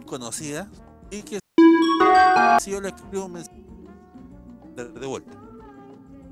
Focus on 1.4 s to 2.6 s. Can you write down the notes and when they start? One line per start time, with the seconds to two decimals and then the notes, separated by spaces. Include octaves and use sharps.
1.58 E4
1.82 C#6
2.00 F#4 G#4
2.15 G6
2.36 A#3 G#5